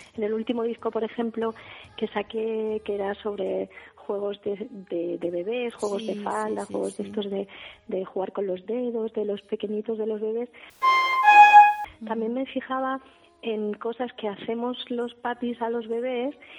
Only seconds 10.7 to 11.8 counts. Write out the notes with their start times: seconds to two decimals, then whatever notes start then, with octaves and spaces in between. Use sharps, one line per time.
10.84 C6
11.25 G#5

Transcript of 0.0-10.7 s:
En el último disco, por ejemplo, que saqué, que era sobre juegos de, de, de bebés, juegos Sí, de falda, sí, sí, juegos de estos de, de jugar con los dedos, de los pequeñitos de los bebés,